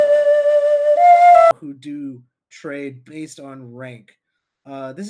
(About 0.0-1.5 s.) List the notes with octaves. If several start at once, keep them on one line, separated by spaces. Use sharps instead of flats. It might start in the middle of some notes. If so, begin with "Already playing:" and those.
Already playing: D5
F5
E5